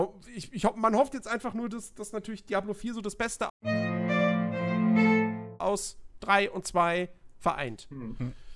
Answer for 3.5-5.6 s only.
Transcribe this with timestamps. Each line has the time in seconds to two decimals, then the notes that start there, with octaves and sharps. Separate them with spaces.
3.65 A2 F3 D#5
4.09 D5
4.52 A2 F3 C5
4.96 A4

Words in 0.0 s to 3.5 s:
ich, ich, man hofft jetzt einfach nur, dass, dass natürlich Diablo 4 so das Beste